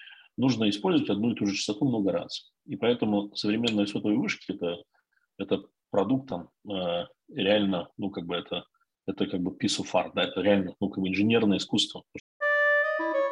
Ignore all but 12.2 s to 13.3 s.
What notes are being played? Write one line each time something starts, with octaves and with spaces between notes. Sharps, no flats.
D5
D#5
E4
C#5